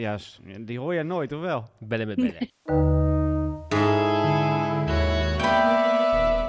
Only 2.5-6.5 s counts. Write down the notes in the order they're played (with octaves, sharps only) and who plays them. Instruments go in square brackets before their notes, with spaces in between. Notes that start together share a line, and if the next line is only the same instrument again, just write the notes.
[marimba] D#2 D3 B4 [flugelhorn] D#4
[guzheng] G#2 [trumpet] E4 [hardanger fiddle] G#4 A4
[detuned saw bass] D3
[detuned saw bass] D#2 [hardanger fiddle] F#4 C#5
[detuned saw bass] A#3 [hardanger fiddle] B3 D5 [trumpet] E5 [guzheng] G5 B5
[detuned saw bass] D#1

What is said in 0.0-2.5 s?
Ja, die hoor jij nooit, of wel? Bellen met bellen.